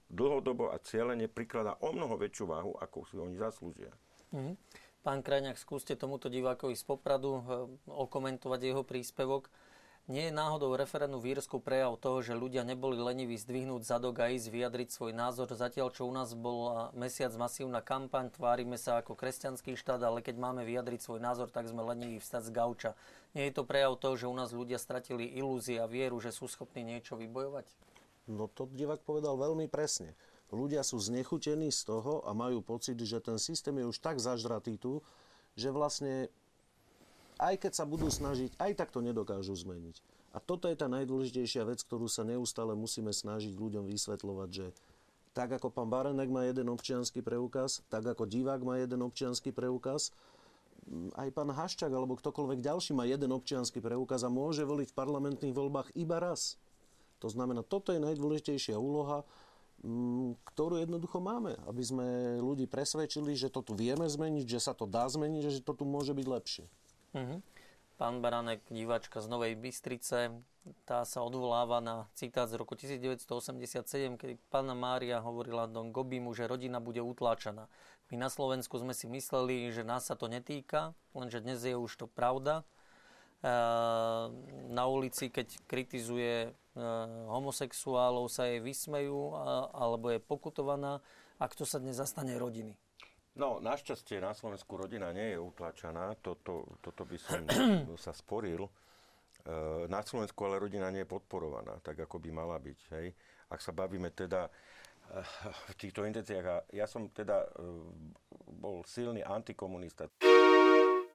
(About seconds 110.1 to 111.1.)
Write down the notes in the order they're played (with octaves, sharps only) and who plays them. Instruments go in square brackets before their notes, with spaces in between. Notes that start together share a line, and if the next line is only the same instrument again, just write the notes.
[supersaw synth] D#4 A#4 [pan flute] F#4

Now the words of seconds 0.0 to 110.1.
dlhodobo a cieľene prikladá o mnoho väčšiu váhu, ako si oni zaslúžia. Mm. Pán Krajňák, skúste tomuto divákovi z Popradu e, okomentovať jeho príspevok. Nie je náhodou referendum v Írsku prejav toho, že ľudia neboli leniví zdvihnúť zadok a ísť vyjadriť svoj názor, zatiaľ čo u nás bola mesiac masívna kampaň, tvárime sa ako kresťanský štát, ale keď máme vyjadriť svoj názor, tak sme leniví vstať z gauča. Nie je to prejav toho, že u nás ľudia stratili ilúzie a vieru, že sú schopní niečo vybojovať? No to divák povedal veľmi presne. Ľudia sú znechutení z toho a majú pocit, že ten systém je už tak zažratý tu, že vlastne aj keď sa budú snažiť, aj tak to nedokážu zmeniť. A toto je tá najdôležitejšia vec, ktorú sa neustále musíme snažiť ľuďom vysvetľovať, že tak ako pán Barenek má jeden občianský preukaz, tak ako divák má jeden občianský preukaz, aj pán Haščák alebo ktokoľvek ďalší má jeden občianský preukaz a môže voliť v parlamentných voľbách iba raz. To znamená, toto je najdôležitejšia úloha, ktorú jednoducho máme, aby sme ľudí presvedčili, že to tu vieme zmeniť, že sa to dá zmeniť, že to tu môže byť lepšie. Uh-huh. Pán Baranek, diváčka z Novej Bystrice, tá sa odvoláva na citát z roku 1987, keď pána Mária hovorila Don Gobimu, že rodina bude utláčaná. My na Slovensku sme si mysleli, že nás sa to netýka, lenže dnes je už to pravda. E, na ulici, keď kritizuje e, homosexuálov, sa jej vysmejú alebo je pokutovaná. A kto sa dnes zastane rodiny? No, našťastie na Slovensku rodina nie je utlačená, toto, toto by som sa sporil. E, na Slovensku ale rodina nie je podporovaná, tak ako by mala byť. Hej. Ak sa bavíme teda e, v týchto intenciách, a ja som teda e, bol silný antikomunista